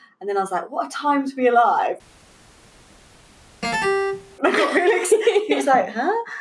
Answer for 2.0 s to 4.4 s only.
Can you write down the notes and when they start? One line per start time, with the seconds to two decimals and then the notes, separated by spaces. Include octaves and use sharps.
3.63 A#3
3.72 A4
3.82 G4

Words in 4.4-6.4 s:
And I got really excited. he was like, huh?